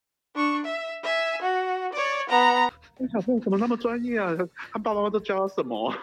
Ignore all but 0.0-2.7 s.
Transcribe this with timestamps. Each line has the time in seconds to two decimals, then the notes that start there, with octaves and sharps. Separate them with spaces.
0.35 D4 C#6
0.65 E5
1.03 E5 G#5
1.42 F#4
1.93 C#5 D5
2.29 B3 A#5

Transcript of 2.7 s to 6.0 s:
那小朋友怎么那么专业啊？他他爸爸妈妈都教他什么？